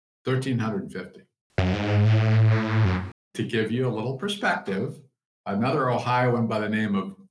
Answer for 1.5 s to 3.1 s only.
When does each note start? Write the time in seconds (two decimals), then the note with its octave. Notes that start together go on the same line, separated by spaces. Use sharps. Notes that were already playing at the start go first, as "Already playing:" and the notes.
1.58 F#2
1.73 G#2
2.05 A2
2.85 F#2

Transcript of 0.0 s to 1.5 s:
1,350.